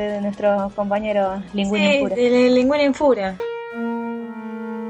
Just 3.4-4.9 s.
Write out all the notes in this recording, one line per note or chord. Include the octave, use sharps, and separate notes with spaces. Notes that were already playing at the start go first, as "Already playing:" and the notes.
Already playing: A#4
A#3
A3